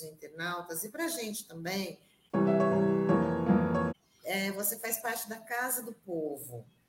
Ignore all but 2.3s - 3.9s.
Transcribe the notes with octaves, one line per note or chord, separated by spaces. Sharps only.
C2 C3 E3 G3 C#5
E5
C#5
C2 C3 E3 G3
F2 E3 A#3 C#5
F2 E3 A#3
C#5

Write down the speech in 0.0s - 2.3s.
internautas e para a gente também.